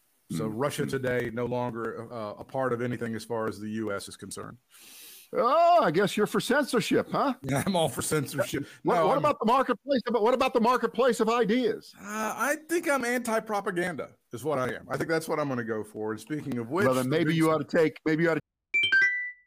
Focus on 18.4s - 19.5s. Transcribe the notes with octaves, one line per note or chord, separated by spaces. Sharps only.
D7
G7
G6
B6